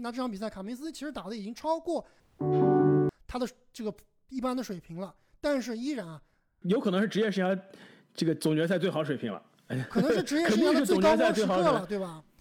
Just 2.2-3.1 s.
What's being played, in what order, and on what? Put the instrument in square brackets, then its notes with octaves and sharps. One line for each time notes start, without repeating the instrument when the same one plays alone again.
[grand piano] D3 [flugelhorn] F#4
[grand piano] G3 D4
D3